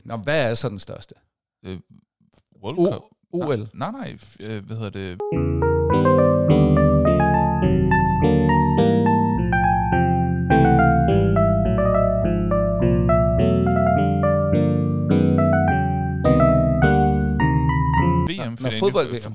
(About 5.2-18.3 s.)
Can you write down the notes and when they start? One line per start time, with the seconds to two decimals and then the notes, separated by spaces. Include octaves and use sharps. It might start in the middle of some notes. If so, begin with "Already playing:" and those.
Already playing: G#4
5.32 E2 C#3 E3
5.62 A#4
5.90 G2 D#3 G3 B3 B4
6.05 C5
6.18 D5
6.48 D#2 D3 G3 B3
6.77 D5
7.05 D2 C#3 F3 A3 D#5
7.20 G#5
7.34 A5
7.62 G1 F2 C3 D#3 F#3
7.91 A5
8.20 D#2 D3 F#3 A#3
8.49 A#5
8.77 G#2 E3 G3 A#3
9.06 A5
9.35 B1 A2 F3
9.52 G5
9.64 G#5
9.92 E2 C3 F3 G5
10.50 C#2 C3 E3 A3 G5
10.65 F#5
10.79 F5
11.08 G#1 G#2 E3 G3
11.36 E5
11.65 A#1 A2 F#3
11.78 D5
11.85 D#5
11.94 E5
12.22 G#1 G#2 F3
12.51 D5
12.80 C2 A#2 F3
13.09 E5
13.37 E2 B2 F#3 A3
13.67 F5
13.76 E5
13.86 F5
13.95 F2 D3 G3
14.23 D5
14.52 G2 D3 F3 A#3
15.09 F#2 D#3 G#3 B3
15.38 E5
15.53 F#5
15.68 E2 C#3 F#3 G5
16.24 C#2 C3 D#3 G3 B3 D#5
16.40 E5
16.82 D2 D3 G3 A#3 F#5
17.39 D2 C3 D#3 A#5
17.69 B5
17.94 A#5
17.97 E2 C#3 F3 B5